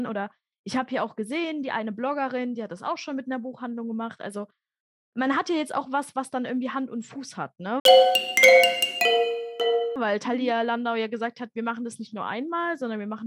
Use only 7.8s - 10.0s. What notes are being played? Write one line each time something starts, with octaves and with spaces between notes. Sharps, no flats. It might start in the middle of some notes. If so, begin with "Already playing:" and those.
C5 F#5 F#7
F7
C7
C5 C#7
F5
F7
F7
A#4 F5 D#7
A#4 F5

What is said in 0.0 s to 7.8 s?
Oder ich habe hier auch gesehen, die eine Bloggerin, die hat das auch schon mit einer Buchhandlung gemacht. Also man hat ja jetzt auch was, was dann irgendwie Hand und Fuß hat, ne?